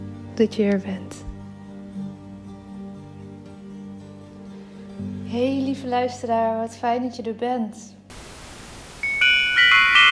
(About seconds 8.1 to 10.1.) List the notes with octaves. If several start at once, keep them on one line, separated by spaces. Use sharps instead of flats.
C#7
F#6 D7 D#7 F#7
F6 A#6 B6 F#7
C#6 E6 F#6 C7 D#7
D6 A#6 B6 D#7 E7 G7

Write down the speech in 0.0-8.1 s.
dat je er bent. Hey lieve luisteraar, wat fijn dat je er bent.